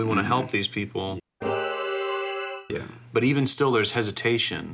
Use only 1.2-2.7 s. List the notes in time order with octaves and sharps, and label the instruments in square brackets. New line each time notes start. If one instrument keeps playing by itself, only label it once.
[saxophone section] G4 [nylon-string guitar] G#4 A#4 D#5 [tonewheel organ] C#5 C6 [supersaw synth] E6 F#6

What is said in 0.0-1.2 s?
want to mm-hmm. help these people.